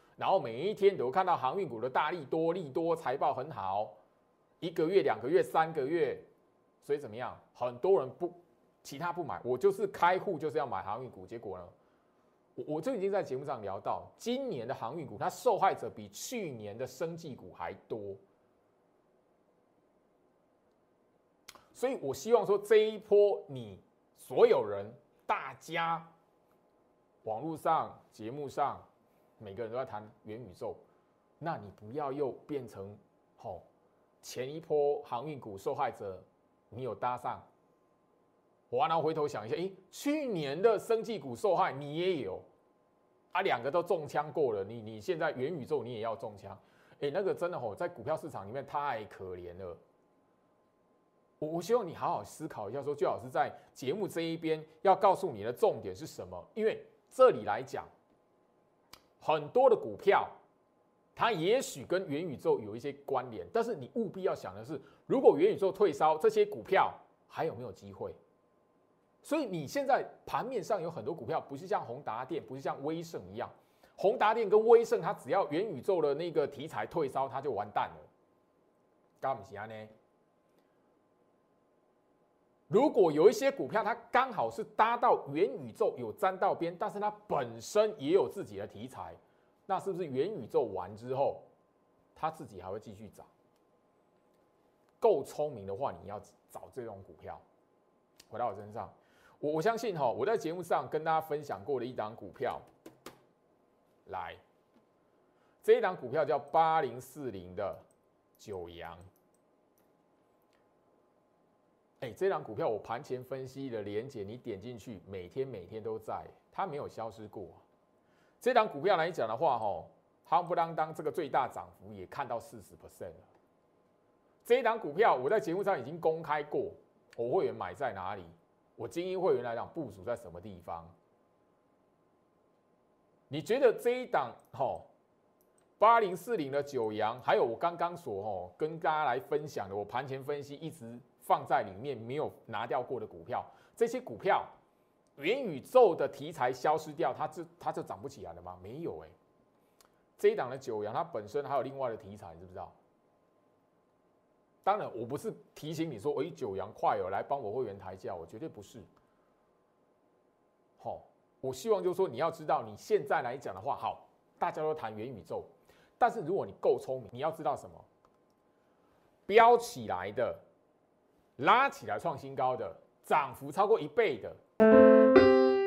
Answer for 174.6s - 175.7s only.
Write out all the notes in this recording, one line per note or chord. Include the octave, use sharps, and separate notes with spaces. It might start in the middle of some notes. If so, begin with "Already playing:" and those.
Already playing: A3
C4
G4